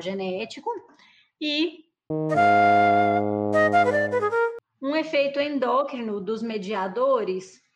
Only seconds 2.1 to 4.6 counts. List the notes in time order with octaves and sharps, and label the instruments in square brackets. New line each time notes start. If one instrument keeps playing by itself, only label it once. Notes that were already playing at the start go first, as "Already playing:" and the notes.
Already playing: [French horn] D#3
[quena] D#5
[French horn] G#2 [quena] F5
[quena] D#5
F5
B4
D5
B4
G#4
A#4